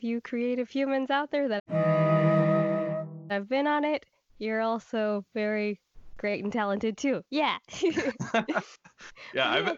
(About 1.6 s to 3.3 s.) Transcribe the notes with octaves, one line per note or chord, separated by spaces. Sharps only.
D#3 E3 G3 D#5